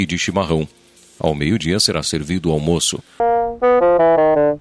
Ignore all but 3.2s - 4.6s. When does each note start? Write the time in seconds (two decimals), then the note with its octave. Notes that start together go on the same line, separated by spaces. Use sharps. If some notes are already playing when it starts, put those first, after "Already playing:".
Already playing: A#3
3.62 B3
3.81 F3
3.99 E3
4.17 D#3
4.36 D3